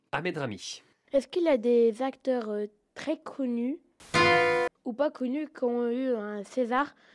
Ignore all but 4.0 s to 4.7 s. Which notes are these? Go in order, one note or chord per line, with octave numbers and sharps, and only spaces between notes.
B3 F4